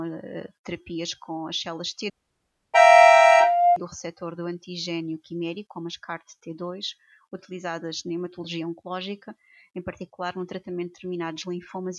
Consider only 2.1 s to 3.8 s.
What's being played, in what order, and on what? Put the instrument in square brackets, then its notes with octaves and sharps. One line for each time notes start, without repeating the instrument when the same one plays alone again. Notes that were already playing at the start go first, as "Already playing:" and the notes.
[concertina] E5 G5 A#5 [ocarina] F5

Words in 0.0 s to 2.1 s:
uh, terapias com as células T